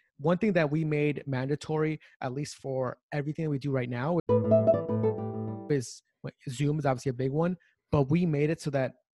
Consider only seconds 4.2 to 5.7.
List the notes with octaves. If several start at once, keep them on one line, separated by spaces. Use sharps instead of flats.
A2 B4
A2
E5
G3
E5
E3 D5
A2 B4
G3 A4
A2 G4
A2
G3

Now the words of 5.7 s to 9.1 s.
is Zoom is obviously a big one, but we made it so that